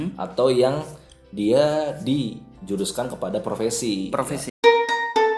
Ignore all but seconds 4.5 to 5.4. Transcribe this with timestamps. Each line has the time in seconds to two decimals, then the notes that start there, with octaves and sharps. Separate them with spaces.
4.64 A#4
4.89 A#5
5.16 A4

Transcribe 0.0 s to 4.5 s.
atau yang dia dijuruskan kepada profesi, Profesi.